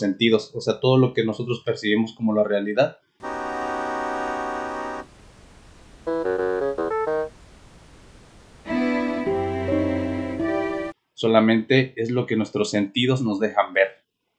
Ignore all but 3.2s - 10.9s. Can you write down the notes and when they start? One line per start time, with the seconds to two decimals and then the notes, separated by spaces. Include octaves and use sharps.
3.23 B3 C#4 D#4 F#4 G4 A#5
6.07 E3
6.24 F#2
6.38 F#2
6.61 C#3
6.77 E2
6.91 A4
7.07 D#3
8.65 B3 D4 E4
9.27 F#2 C4 E4 G4
9.68 D#4 C#5
10.40 E4 G4 D5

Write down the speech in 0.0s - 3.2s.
sentidos. O sea, todo lo que nosotros percibimos como la realidad